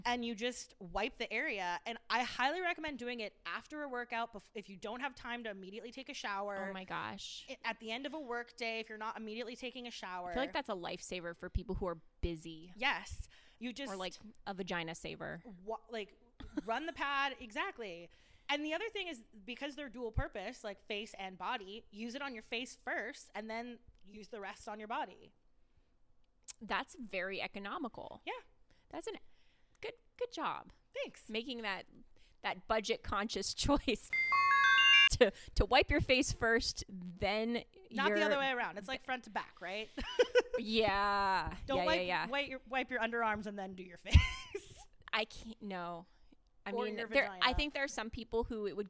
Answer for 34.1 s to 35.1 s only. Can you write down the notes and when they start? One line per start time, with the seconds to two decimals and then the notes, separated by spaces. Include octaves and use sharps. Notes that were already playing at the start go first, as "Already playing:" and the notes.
34.13 C7
34.32 C#6
34.51 G#6
34.64 G6
34.78 F7
34.93 D7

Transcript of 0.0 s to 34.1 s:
and you just wipe the area. And I highly recommend doing it after a workout bef- if you don't have time to immediately take a shower. Oh my gosh. At the end of a work day, if you're not immediately taking a shower. I feel like that's a lifesaver for people who are busy Yes, you just or like a vagina saver. wa- like run the pad exactly. And the other thing is because they're dual purpose, like face and body, use it on your face first, and then use the rest on your body. That's very economical. Yeah, That's an good good job thanks. making that that budget conscious choice